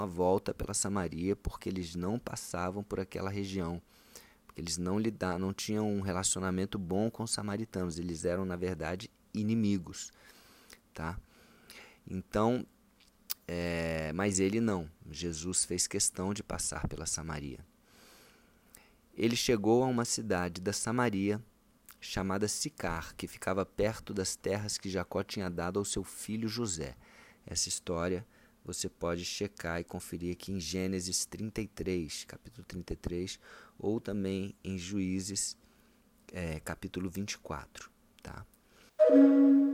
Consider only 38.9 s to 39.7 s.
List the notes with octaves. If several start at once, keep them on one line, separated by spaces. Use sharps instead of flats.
D#5
B4
C#4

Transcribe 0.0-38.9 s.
a volta pela Samaria porque eles não passavam por aquela região. Porque eles não lidavam, não tinham um relacionamento bom com os samaritanos, eles eram na verdade inimigos, tá? Então, é, mas ele não. Jesus fez questão de passar pela Samaria. Ele chegou a uma cidade da Samaria chamada Sicar, que ficava perto das terras que Jacó tinha dado ao seu filho José. Essa história você pode checar e conferir aqui em Gênesis 33, capítulo 33, ou também em Juízes, é, capítulo 24. Tá?